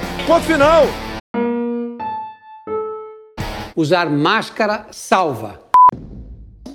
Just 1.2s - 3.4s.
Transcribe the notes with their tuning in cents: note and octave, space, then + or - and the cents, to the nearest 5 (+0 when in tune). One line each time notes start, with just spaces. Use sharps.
A#3 +35
A5 -20
A4 -25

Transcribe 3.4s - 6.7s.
Usar máscara salva.